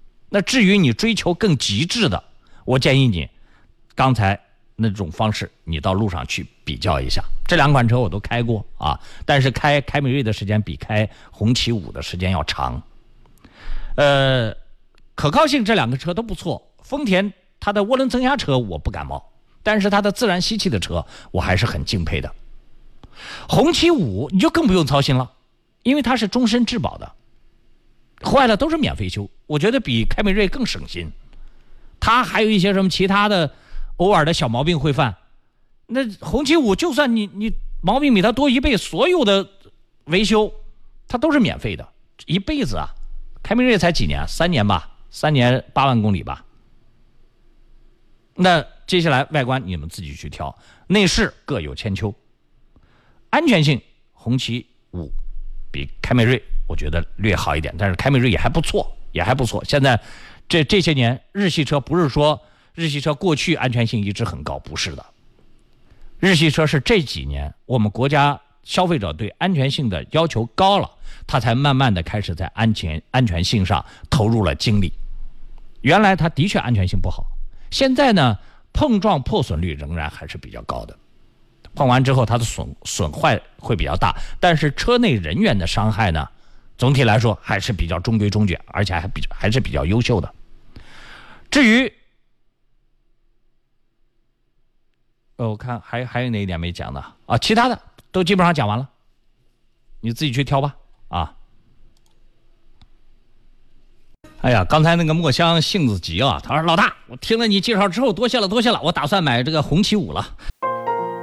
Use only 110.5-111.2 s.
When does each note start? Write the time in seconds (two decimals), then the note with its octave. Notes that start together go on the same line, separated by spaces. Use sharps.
110.63 A#2 C5 C6
110.87 A#4 A#5
110.98 F3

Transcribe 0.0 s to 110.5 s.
那至于你追求更极致的，我建议你刚才那种方式，你到路上去比较一下。这两款车我都开过啊，但是开凯美瑞的时间比开红旗五的时间要长，呃。可靠性这两个车都不错，丰田它的涡轮增压车我不感冒，但是它的自然吸气的车我还是很敬佩的。红旗五你就更不用操心了，因为它是终身质保的，坏了都是免费修，我觉得比凯美瑞更省心。它还有一些什么其他的偶尔的小毛病会犯，那红旗五就算你你毛病比它多一倍，所有的维修它都是免费的，一辈子啊。凯美瑞才几年，三年吧。三年八万公里吧。那接下来外观你们自己去挑，内饰各有千秋。安全性，红旗五比凯美瑞我觉得略好一点，但是凯美瑞也还不错，也还不错。现在这这些年日系车不是说日系车过去安全性一直很高，不是的。日系车是这几年我们国家消费者对安全性的要求高了。它才慢慢的开始在安全安全性上投入了精力。原来它的确安全性不好，现在呢，碰撞破损率仍然还是比较高的。碰完之后，它的损损坏会比较大，但是车内人员的伤害呢，总体来说还是比较中规中矩，而且还比还是比较优秀的。至于，呃，我看还还有哪一点没讲的啊？其他的都基本上讲完了，你自己去挑吧。啊，哎呀，刚才那个墨香性子急啊，他说：“老大，我听了你介绍之后，多谢了，多谢了，我打算买这个红旗五了。”